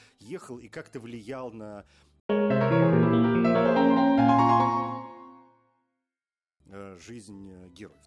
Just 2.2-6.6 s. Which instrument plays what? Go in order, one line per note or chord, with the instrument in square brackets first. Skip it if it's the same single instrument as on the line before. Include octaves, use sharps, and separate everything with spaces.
[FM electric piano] G#3 [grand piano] A#4 C#5
[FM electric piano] C3 [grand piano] C5 E5
[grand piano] A#4 C#5
[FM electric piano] E3 [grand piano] A#4 C#5
[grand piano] G#4 C5
[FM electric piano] A#2 [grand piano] G4 A#4
[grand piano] E4 G4
[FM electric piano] A#3
[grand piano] G4 A#4
[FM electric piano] F3
[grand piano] C5 E5
[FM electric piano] A#3 [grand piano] A#4 C#5
[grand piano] G#4 C5
[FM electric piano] C#4 [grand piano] G5 A#5
[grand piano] C6
[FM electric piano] C#4 [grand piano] G5 A#5
[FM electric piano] A#2 [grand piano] F5 G#5
[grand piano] G#5 C6
[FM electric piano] F4 [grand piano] A#5 C#6
[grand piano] G#5 C6
[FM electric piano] C4 [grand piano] A#5 C#6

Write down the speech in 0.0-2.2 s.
ехал и как-то влиял на